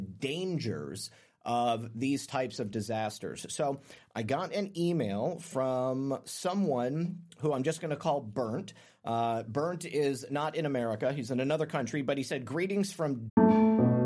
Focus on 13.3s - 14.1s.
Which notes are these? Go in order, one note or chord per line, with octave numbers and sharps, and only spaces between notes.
A3
B2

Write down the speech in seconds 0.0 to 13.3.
dangers of these types of disasters. So I got an email from someone who I'm just going to call Burnt. Uh, Burnt is not in America, he's in another country, but he said, Greetings from